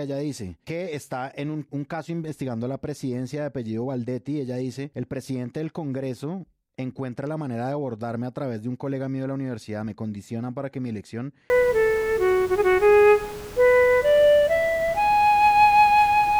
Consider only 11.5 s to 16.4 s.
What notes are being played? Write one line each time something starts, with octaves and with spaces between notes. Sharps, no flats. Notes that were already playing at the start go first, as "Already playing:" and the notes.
Already playing: B4
A4
F#4
F#4
G#4
F#4
G#4
B4
D5
E5
G#5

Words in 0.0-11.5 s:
Ella dice que está en un, un caso investigando la presidencia de apellido Valdetti. Ella dice: el presidente del Congreso encuentra la manera de abordarme a través de un colega mío de la universidad. Me condicionan para que mi elección